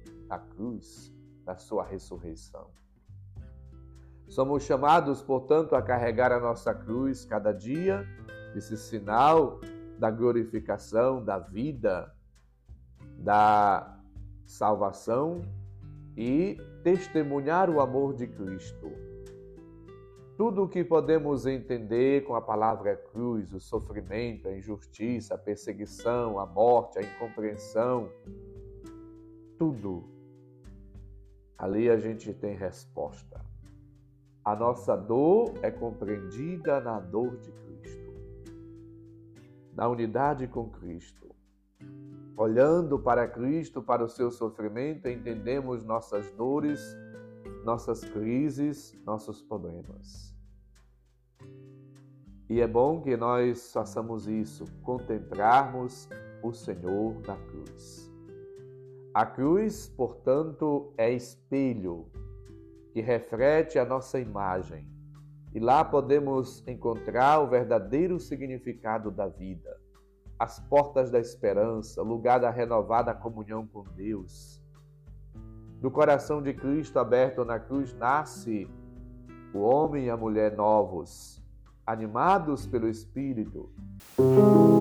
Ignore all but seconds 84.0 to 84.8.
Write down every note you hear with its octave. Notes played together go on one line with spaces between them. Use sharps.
C3
G#3
E3